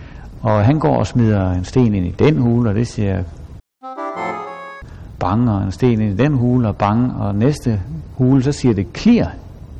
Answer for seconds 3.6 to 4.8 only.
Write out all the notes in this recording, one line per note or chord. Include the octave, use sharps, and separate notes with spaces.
C4
D4 E4 G4
F2 A2 F3 F#3 A4 C6
G#4
C#5